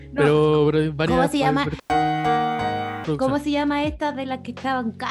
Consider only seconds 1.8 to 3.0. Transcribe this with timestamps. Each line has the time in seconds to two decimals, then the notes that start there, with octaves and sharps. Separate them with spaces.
1.90 D#3 F#5
2.24 A#3 F#5
2.59 G#2 F#5